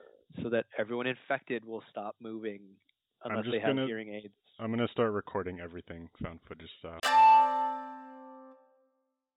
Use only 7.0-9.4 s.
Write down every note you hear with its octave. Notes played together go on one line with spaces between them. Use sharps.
C4 D5 G5 A5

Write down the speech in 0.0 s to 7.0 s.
so that everyone infected will stop moving I'm unless they have gonna- hearing aids. I'm gonna start recording everything found footage style.